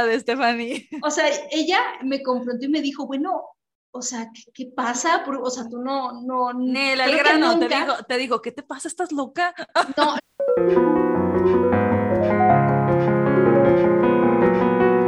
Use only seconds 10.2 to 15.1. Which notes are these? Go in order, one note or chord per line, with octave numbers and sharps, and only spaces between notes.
C#5
B4
F3 A#4
F#4
B3 F4
D#4
F#4
F#2
F#3 F4
F#4
B3 F4
B4
G#2
G#2
F3 C#5
D#5
G#3
F#5
C#3 F5
C#3
F3
G#3
C#4 G#4
F#4
A#2 A#4
C#5
F3
G#3
B3
A#2
F#3 B4
B3
F#4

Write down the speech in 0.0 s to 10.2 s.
de Stephanie. O sea, ella me confrontó y me dijo, bueno, o sea, ¿qué, pasa? O sea, tú no, no. Nel, al grano, te digo, te digo, ¿qué te pasa? ¿Estás loca? No,